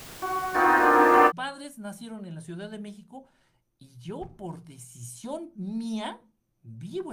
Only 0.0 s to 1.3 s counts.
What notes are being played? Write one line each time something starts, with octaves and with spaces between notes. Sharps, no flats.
F#4
B3 C4 D#4 F4
A#3 D4
F3 C4
F#3 B3 D4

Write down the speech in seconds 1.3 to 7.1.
padres nacieron en la Ciudad de México y yo por decisión mía, Vivo